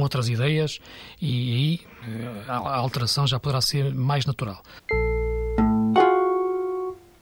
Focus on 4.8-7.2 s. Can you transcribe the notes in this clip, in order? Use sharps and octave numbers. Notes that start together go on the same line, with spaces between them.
A#1 A4 C7
A2
F4 F#4 G#4 F#5 C#6